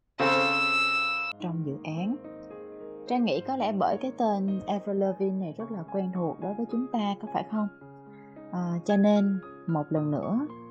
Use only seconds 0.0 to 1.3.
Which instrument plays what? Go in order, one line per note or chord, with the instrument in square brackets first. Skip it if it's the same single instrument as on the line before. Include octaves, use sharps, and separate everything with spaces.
[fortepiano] C#3 C4 A4 [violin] E6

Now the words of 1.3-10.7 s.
trong dự án Trang nghĩ có lẽ bởi cái tên Avril Lavigne này rất là quen thuộc đối với chúng ta có phải không? À, cho nên một lần nữa